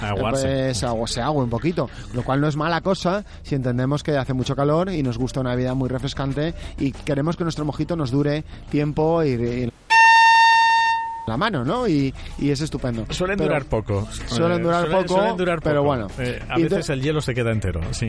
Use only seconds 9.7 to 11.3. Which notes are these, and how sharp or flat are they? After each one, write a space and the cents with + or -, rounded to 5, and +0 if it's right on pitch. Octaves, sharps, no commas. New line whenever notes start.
A#5 -40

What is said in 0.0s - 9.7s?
pues, se, agu- se ague un poquito. Lo cual no es mala cosa si entendemos que hace mucho calor y nos gusta una vida muy refrescante y queremos que nuestro mojito nos dure tiempo y, y en